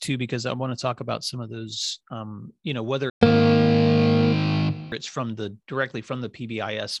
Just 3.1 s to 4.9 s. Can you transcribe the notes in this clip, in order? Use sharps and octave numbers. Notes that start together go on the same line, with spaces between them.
G#2 D#3 A#3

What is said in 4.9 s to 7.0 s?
it's from the directly from the PBIS